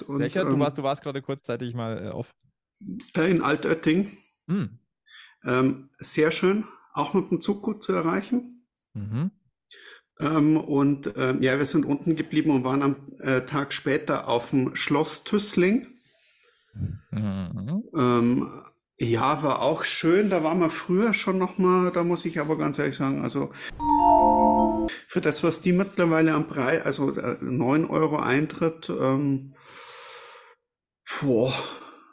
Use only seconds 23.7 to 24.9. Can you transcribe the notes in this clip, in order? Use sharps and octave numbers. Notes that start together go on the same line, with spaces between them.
D4 A#5
A5
F4 F5
E5
A3 C5
A3
E4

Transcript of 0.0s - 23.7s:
Und, Welcher? Du ähm, warst, du warst gerade kurzzeitig mal äh, auf. Äh, in Altötting. Hm. Ähm, sehr schön, auch mit dem Zug gut zu erreichen. Mhm. Ähm, und ähm, ja, wir sind unten geblieben und waren am äh, Tag später auf dem Schloss Tüssling. Mhm. Ähm, ja, war auch schön. Da waren wir früher schon noch mal. Da muss ich aber ganz ehrlich sagen, also